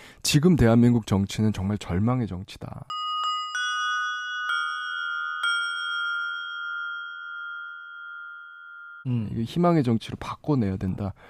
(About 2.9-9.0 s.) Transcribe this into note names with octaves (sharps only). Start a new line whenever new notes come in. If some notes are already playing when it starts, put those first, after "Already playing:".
Already playing: D#6
D#6
F#6
F6
F6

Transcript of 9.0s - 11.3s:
음. 희망의 정치로 바꿔내야 된다.